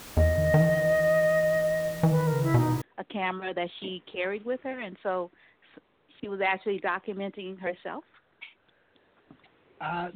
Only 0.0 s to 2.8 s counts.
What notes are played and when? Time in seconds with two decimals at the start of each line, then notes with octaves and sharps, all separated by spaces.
0.17 E2 D#5
0.38 D#3
0.54 D#3
0.60 E3
2.03 E3
2.10 D#3 B4
2.27 A#4
2.33 C#3
2.43 E4
2.54 B2 D#4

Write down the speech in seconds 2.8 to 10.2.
a camera that she carried with her and so she was actually documenting herself? Uh